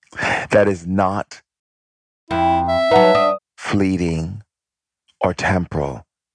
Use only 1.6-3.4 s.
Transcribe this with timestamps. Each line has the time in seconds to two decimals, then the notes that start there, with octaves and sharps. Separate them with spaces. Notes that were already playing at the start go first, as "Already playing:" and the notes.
2.31 F2 E4
2.68 E5
2.91 F#3 D#4 B4 F#5 A5
3.15 D4 D#6